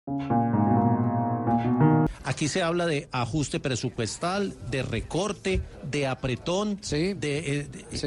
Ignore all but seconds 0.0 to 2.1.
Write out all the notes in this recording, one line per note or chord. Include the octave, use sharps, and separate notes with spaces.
C#3
A#2
G#2
B2
A#2
A#2
B2
D#3